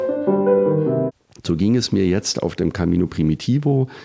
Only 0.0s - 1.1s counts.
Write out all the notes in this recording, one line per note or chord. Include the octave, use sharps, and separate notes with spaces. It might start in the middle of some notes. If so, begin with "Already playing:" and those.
Already playing: C5
D4
G3
B4
D#3
C3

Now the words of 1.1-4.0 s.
So ging es mir jetzt auf dem Camino Primitivo